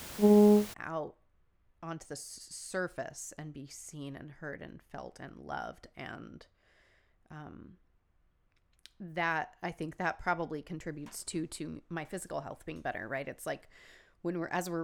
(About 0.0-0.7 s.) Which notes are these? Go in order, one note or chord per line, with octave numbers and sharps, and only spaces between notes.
G#3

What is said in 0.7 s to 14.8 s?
out onto the surface and be seen and heard and felt and loved and um that I think that probably contributes to to my physical health being better, right? It's like when we're as we're